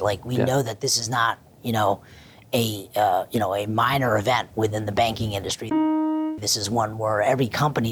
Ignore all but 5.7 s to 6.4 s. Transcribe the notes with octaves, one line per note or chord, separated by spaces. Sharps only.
D#4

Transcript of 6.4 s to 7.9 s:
This is one where every company